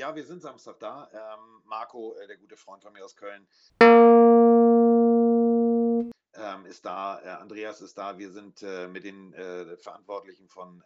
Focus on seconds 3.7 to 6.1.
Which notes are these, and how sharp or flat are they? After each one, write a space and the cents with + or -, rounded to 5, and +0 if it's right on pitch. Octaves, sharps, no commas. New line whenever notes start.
A#3 +0